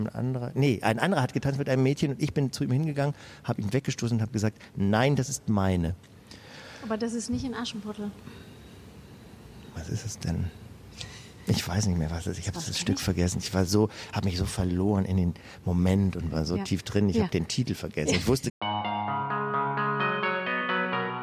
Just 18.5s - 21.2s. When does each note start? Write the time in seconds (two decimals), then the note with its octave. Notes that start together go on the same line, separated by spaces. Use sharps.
18.62 G#2 F#5
18.85 G#2 F5
19.08 C#3
19.30 G#3
19.54 C#3
19.77 G#3
20.00 F#3 D#5
20.23 F#3 C#5
20.46 B3 D#5
20.69 F#3 B4
20.92 B2 A#4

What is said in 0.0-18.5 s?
ein anderer. Nee, ein anderer hat getanzt mit einem Mädchen und ich bin zu ihm hingegangen, habe ihn weggestoßen und habe gesagt, nein, das ist meine. Aber das ist nicht in Aschenputtel. Was ist es denn? Ich weiß nicht mehr, was es ist. Ich habe das? Stück vergessen. Ich war so, habe mich so verloren in den Moment und war so Ja. tief drin. Ich Ja. habe den Titel vergessen. Ich wusste